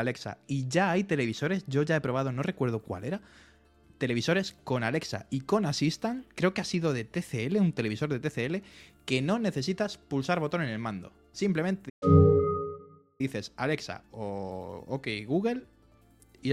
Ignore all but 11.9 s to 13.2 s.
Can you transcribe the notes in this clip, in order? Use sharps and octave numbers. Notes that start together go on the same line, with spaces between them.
F#2 D#3 F#3 G#4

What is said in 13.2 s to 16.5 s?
dices Alexa o OK Google y